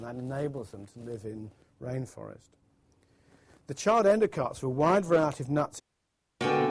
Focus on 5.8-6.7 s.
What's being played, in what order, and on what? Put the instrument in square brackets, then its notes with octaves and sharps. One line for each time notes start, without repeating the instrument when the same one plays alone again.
[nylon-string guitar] D3 B3 F#4 [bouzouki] A#3 G5 G#5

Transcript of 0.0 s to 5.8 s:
that enables them to live in rainforest. The charred endocarps of a wide variety of nuts